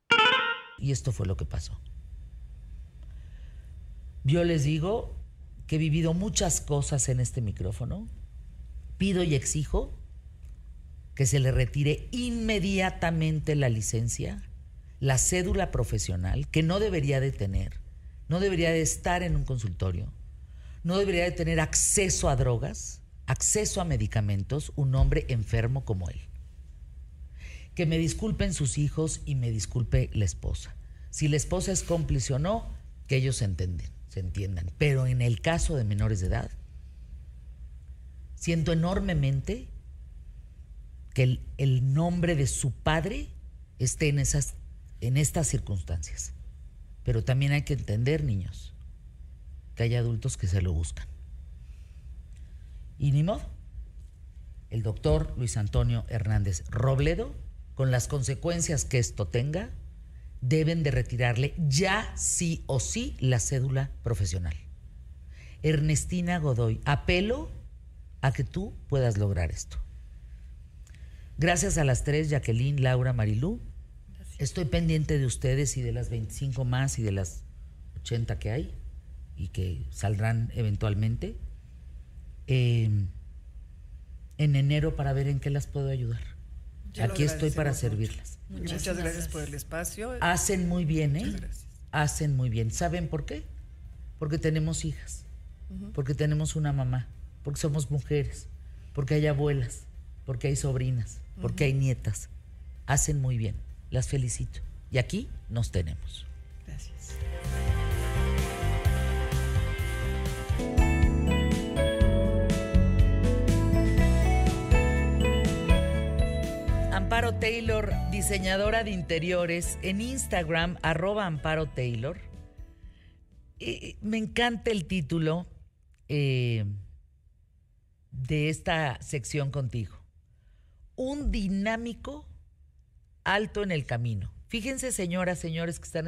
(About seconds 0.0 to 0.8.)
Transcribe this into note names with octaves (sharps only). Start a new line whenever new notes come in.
A#4
A4
B4
C5
A#4